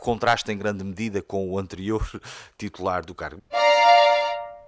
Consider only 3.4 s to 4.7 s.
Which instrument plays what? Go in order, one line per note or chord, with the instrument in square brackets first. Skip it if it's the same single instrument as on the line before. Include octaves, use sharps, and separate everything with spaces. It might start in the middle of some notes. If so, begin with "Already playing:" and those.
[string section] D5 F5 A#5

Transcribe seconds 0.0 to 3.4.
contrasta em grande medida com o anterior titular do cargo.